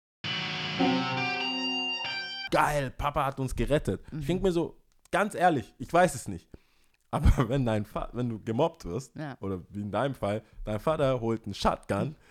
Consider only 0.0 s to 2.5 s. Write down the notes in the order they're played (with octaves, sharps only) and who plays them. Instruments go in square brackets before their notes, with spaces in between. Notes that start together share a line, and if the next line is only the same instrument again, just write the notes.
[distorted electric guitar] D#3 F#3
[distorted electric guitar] C3 [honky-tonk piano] F#3 C4
[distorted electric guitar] G4
A#5
G5